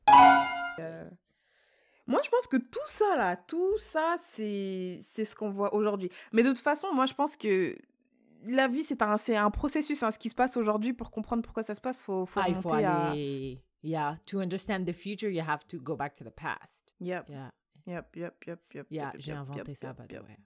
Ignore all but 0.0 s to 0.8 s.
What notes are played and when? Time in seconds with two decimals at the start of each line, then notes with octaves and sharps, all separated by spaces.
0.08 G#5
0.13 B5
0.18 F#5
0.23 F5